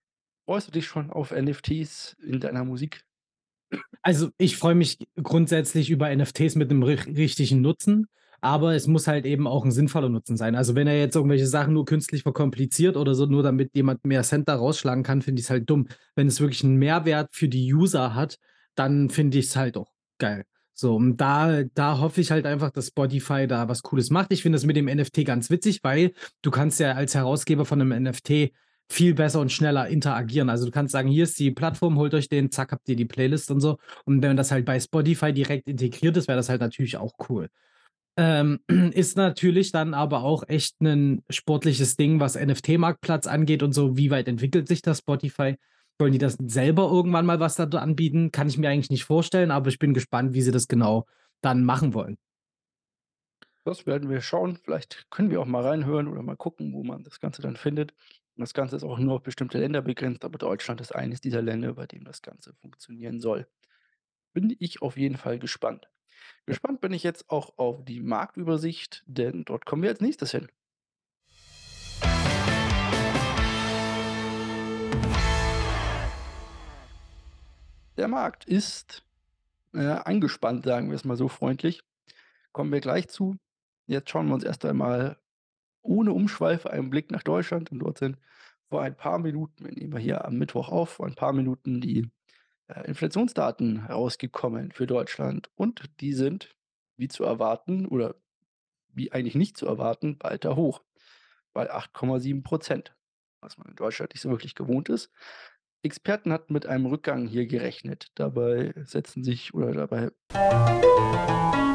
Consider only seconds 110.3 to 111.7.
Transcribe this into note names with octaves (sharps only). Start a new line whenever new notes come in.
G3
A#2
F4
B4
A2
F3
E3
C#4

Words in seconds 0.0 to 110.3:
Freust du dich schon auf NFTs in deiner Musik? Also, ich freue mich grundsätzlich über NFTs mit 'nem rich richtigen Nutzen, aber es muss halt eben auch 'n sinnvoller Nutzen sein. Also, wenn er jetzt irgendwelche Sachen nur künstlich verkompliziert oder so, nur damit jemand mehr Cent da rausschlagen kann, finde ich's halt dumm. Wenn es wirklich 'n Mehrwert für die User hat, dann finde ich's halt auch geil. So, und da da hoffe ich halt einfach, dass Spotify da was Cooles macht. Ich finde das mit dem NFT ganz witzig, weil du kannst ja als Herausgeber von 'nem NFT viel besser und schneller interagieren. Also, du kannst sagen: „Hier ist die Plattform, holt euch den, zack, habt ihr die Playlist“ und so. Und wenn das halt bei Spotify direkt integriert ist, wäre das halt natürlich auch cool. Ähm, ist natürlich dann aber auch echt 'nen sportliches Ding, was NFT-Marktplatz angeht und so. Wie weit entwickelt sich das Spotify? Wollen die das selber irgendwann mal was da d anbieten? Kann ich mir eigentlich nicht vorstellen, aber ich bin gespannt, wie sie das genau dann machen wollen. Das werden wir schauen. Vielleicht können wir auch mal reinhören oder mal gucken, wo man das Ganze dann findet. Das Ganze ist auch nur auf bestimmte Länder begrenzt, aber Deutschland ist eines dieser Länder, bei dem das Ganze funktionieren soll. Bin ich auf jeden Fall gespannt. Gespannt bin ich jetzt auch auf die Marktübersicht, denn dort kommen wir als Nächstes hin. Der Markt ist, äh, angespannt, sagen wir es mal so freundlich. Kommen wir gleich zu. Jetzt schauen wir uns erst einmal ohne Umschweife einen Blick nach Deutschland und dort sind vor ein paar Minuten wir nehmen hier am Mittwoch auf, vor ein paar Minuten die, äh, Inflationsdaten rausgekommen für Deutschland und die sind, wie zu erwarten oder wie eigentlich nicht zu erwarten, weiter hoch bei 8,7 %, was man in Deutschland nicht so wirklich gewohnt ist. Experten hatten mit einem Rückgang hier gerechnet. Dabei setzen sich oder dabei